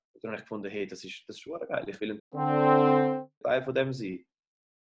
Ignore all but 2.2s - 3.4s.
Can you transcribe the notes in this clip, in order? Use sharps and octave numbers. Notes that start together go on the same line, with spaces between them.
D3 C4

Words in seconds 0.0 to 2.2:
Und dann habe ich gefunden, hey, das ist, das ist schon geil, ich will ein